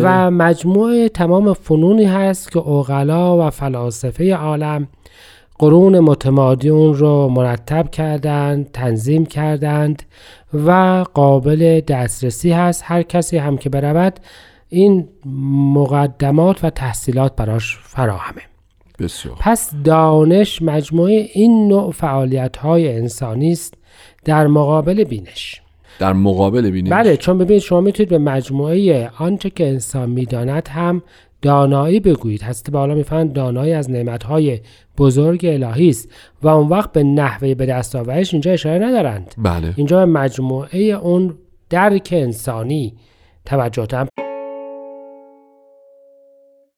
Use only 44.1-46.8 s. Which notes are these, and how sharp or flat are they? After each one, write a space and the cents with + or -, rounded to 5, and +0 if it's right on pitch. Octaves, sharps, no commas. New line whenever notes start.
C#4 +0 A4 +0